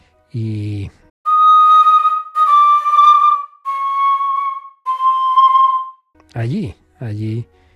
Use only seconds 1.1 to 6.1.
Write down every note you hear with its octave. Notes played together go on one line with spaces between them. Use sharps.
D#6
D#6
D6
C#6
C6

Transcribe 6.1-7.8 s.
allí, allí,